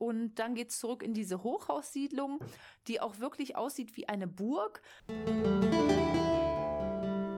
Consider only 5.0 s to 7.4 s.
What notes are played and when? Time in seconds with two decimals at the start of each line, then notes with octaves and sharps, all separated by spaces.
5.09 A3
5.15 E2
5.27 A3
5.38 E2
5.44 G3
5.61 E2 A3
5.72 E4
5.79 D4
5.86 E2 G4
5.97 E4
6.09 E2
6.14 E4
6.32 D2
6.56 D2
6.80 G3
7.03 G3